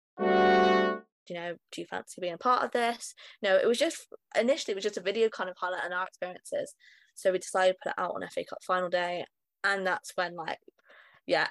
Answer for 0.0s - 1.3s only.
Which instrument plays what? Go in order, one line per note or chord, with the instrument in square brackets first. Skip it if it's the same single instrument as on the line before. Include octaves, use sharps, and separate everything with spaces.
[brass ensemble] G3 A3 C4 D4 F#4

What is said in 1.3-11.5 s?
you know, do you fancy being a part of this? No, it was just initially it was just a video kind of highlighting our experiences. So we decided to put it out on FA Cup final day and that's when like yeah